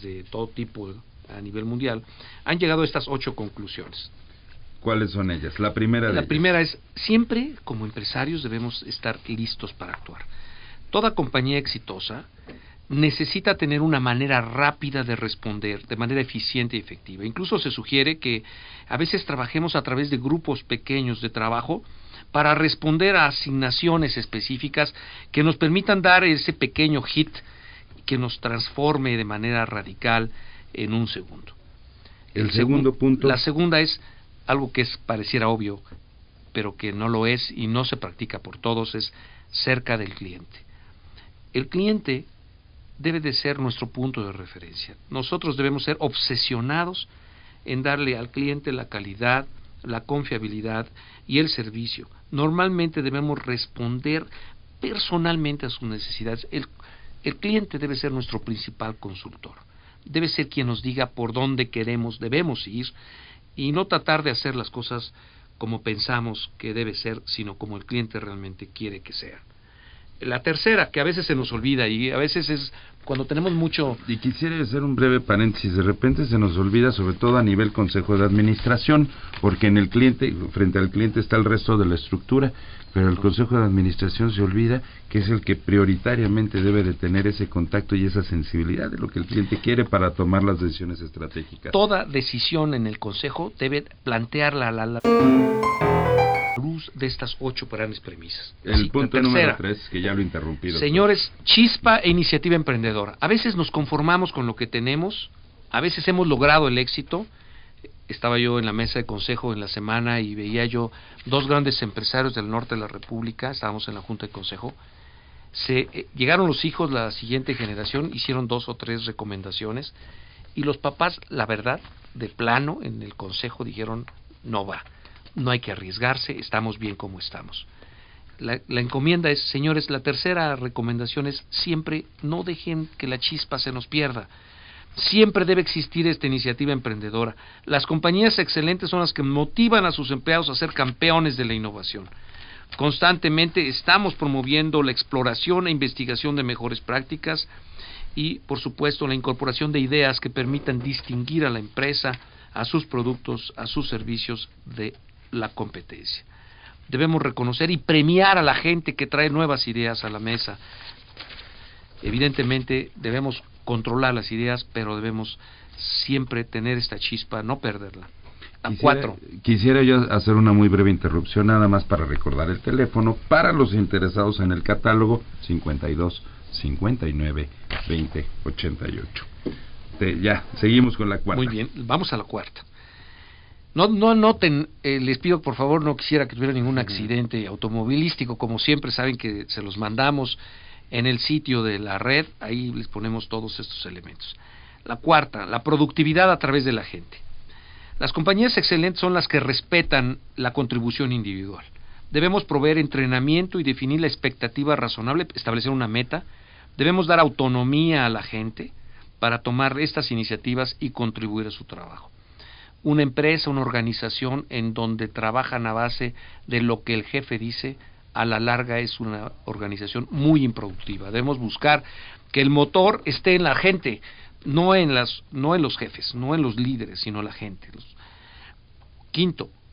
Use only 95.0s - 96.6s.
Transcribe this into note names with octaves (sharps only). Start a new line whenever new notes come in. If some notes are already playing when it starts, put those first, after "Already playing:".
A#3
C3
A3
C6
E1
B4
G5
C#7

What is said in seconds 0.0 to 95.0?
de todo tipo a nivel mundial, han llegado a estas ocho conclusiones. ¿Cuáles son ellas? La primera La primera es, siempre como empresarios debemos estar listos para actuar. Toda compañía exitosa necesita tener una manera rápida de responder, de manera eficiente y efectiva. Incluso se sugiere que a veces trabajemos a través de grupos pequeños de trabajo para responder a asignaciones específicas que nos permitan dar ese pequeño hit que nos transforme de manera radical en un segundo. El, segundo punto. La segunda es algo que es pareciera obvio, pero que no lo es y no se practica por todos, es cerca del cliente. El cliente debe de ser nuestro punto de referencia. Nosotros debemos ser obsesionados en darle al cliente la calidad, la confiabilidad y el servicio. Normalmente debemos responder personalmente a sus necesidades. El, el cliente debe ser nuestro principal consultor. Debe ser quien nos diga por dónde queremos, debemos ir y no tratar de hacer las cosas como pensamos que debe ser, sino como el cliente realmente quiere que sea. La tercera, que a veces se nos olvida y a veces es cuando tenemos mucho... Y quisiera hacer un breve paréntesis, de repente se nos olvida, sobre todo a nivel consejo de administración, porque en el cliente, frente al cliente está el resto de la estructura, pero el consejo de administración se olvida que es el que prioritariamente debe de tener ese contacto y esa sensibilidad de lo que el cliente quiere para tomar las decisiones estratégicas. Toda decisión en el consejo debe plantearla a la